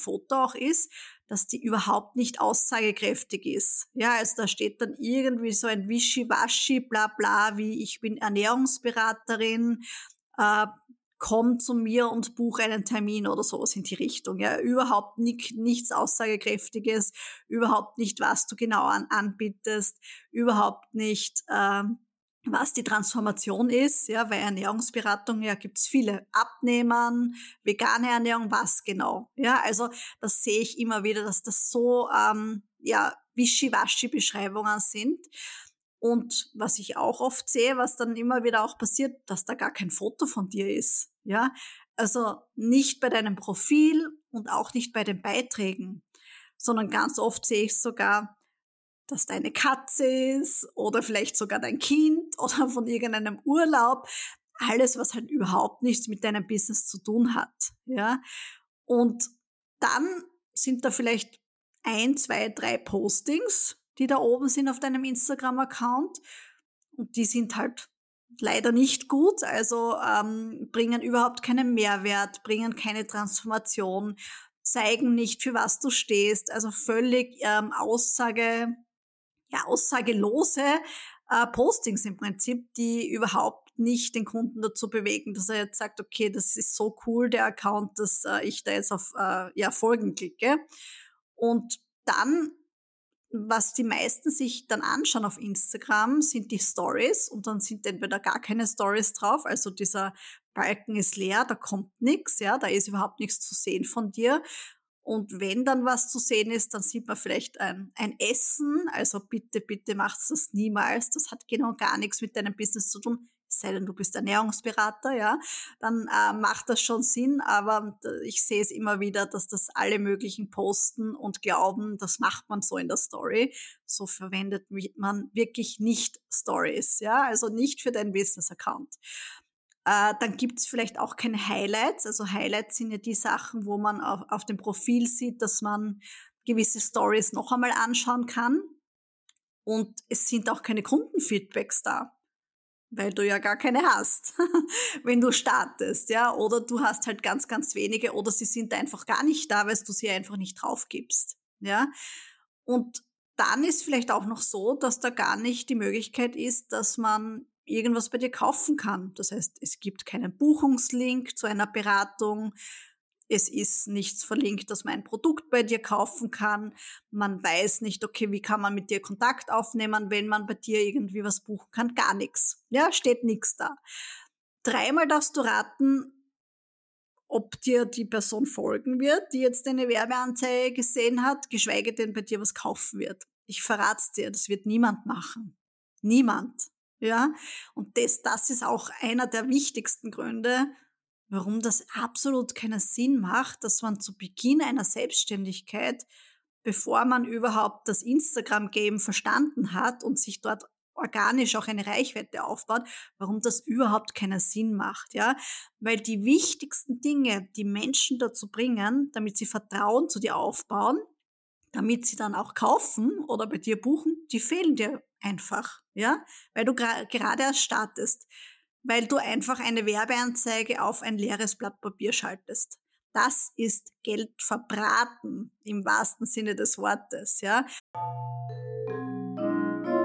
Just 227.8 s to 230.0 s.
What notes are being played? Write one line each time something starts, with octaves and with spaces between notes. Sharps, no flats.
B2 F5 A5
A4 B4
F#3 C4 G#4
G#3 D4 E4 D#5
B3 E4 F4 C#5 D#5